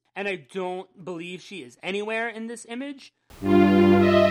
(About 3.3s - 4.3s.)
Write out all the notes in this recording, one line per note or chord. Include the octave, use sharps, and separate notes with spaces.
G2 F4
D#5 E5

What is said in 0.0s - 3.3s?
and I don't believe she is anywhere in this image.